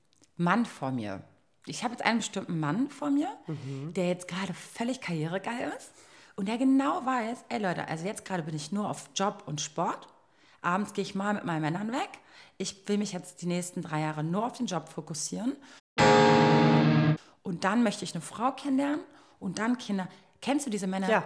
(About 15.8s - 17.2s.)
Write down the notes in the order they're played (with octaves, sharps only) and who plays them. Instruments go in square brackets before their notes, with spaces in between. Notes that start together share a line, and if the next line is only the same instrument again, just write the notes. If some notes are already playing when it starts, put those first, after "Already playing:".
[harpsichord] G#2 [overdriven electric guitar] D3 D#3 [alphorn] A#3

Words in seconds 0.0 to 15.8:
Mann vor mir. Ich habe jetzt einen bestimmten Mann vor mir, der jetzt gerade völlig karrieregeil ist und der genau weiß, ey Leute, also jetzt gerade bin ich nur auf Job und Sport. Abends gehe ich mal mit meinen Männern weg. Ich will mich jetzt die nächsten drei Jahre nur auf den Job fokussieren